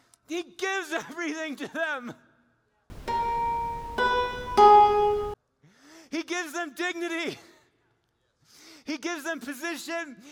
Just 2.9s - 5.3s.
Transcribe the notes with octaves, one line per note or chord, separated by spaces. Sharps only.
A#4
B4
G#4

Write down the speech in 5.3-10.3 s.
He gives them dignity. He gives them position.